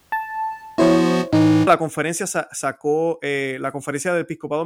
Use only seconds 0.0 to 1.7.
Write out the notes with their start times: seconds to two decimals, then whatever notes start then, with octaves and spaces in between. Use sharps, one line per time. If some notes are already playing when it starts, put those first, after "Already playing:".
0.12 A5
0.78 F3 B3 E4 F#4 C5 C#5
1.33 A2 E3 D#4